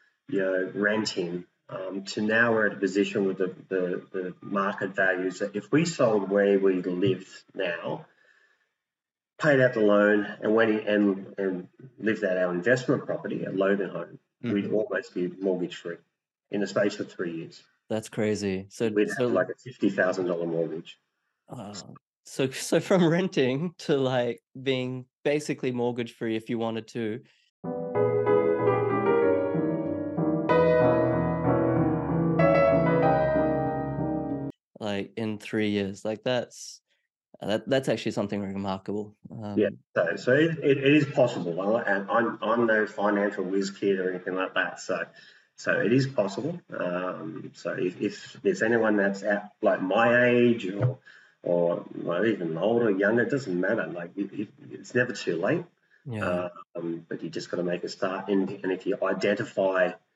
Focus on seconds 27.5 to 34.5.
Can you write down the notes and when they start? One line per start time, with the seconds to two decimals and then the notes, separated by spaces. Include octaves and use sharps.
27.64 G3 B3
27.95 A#2 G#4 B4
28.26 G#3 C#4 E4 G#4 B4
28.59 A#2 G#4 B4
28.67 G4
28.74 G#4
28.90 G#3 C#4 E4 G4
29.06 G4 A#4
29.22 G2 A#4 C#5
29.54 D#3 G3 A#3 E4
29.85 G2
30.17 D#3 G3 A#3 E4
30.48 E2 B4 D#5
30.80 B2 A#3 C#4 E4
31.12 E2
31.44 B2 A#3 C#4 E4
31.76 D#2
32.07 C#3 E3 A#3
32.38 D#2 C#5 E5
32.55 C#5 E5
32.71 C#3 E3 A#3
32.86 B4 D#5
33.02 C#2 D#5 G5
33.34 C#3 G3 A#3 D#4
33.66 C#2
33.97 C#3 G3 A#3 D#4
34.29 C#3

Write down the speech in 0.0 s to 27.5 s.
you know renting um, to now we're at a position with the, the, the market values that if we sold where we live now, paid out the loan, and went in and, and lived at our investment property at Loganholme, we'd Mhm. almost be mortgage free in the space of three years. That's crazy. So We'd have like a fifty thousand dollar mortgage. uh, so so from renting to like being basically mortgage free if you wanted to,